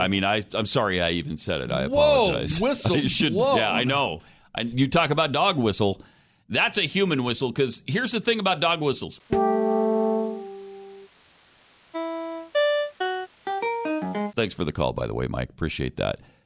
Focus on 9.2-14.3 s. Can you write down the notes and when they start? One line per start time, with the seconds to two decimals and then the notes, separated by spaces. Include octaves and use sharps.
9.33 A3 G4
11.95 E4
12.55 D5
13.01 F#4
13.47 G4
13.62 A#4
13.85 D#4
14.02 F#2
14.15 G#3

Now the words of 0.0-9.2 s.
I mean, I I'm sorry I even said it. I Whoa, apologize. whistle I should, blown. Yeah, I know. And you talk about dog whistle. That's a human whistle because here's the thing about dog whistles.